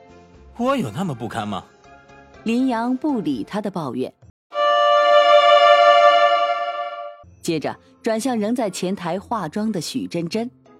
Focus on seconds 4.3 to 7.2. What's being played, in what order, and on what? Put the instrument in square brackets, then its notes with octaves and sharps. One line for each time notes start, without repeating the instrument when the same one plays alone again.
[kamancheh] D5 F5